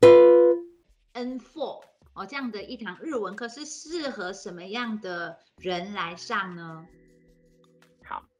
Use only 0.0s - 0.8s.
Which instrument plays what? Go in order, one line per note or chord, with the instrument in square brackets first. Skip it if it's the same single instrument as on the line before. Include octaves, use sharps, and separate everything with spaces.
[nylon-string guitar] F4 B4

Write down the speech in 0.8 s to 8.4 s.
N four 哦这样的一堂日文课是适合什么样的人来上呢？好，